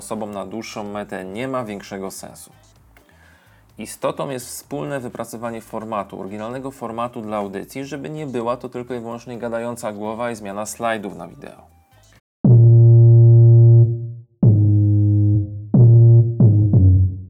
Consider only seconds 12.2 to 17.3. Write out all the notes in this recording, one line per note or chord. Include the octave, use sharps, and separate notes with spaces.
A#2
G#2
A#2
G#2
F#2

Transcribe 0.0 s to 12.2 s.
osobą na dłuższą metę nie ma większego sensu. Istotą jest wspólne wypracowanie formatu, oryginalnego formatu dla audycji, żeby nie była to tylko i wyłącznie gadająca głowa i zmiana slajdów na wideo.